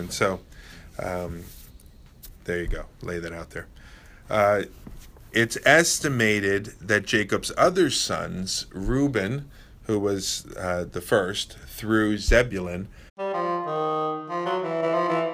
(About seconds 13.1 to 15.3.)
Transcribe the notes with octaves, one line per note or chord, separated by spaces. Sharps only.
G3
F3
D#3
F3
F#3
E3
E3
F3
E3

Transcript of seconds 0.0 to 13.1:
And so, um, there you go. Lay that out there. Uh, it's estimated that Jacob's other sons, Reuben, who was uh, the first, through Zebulun,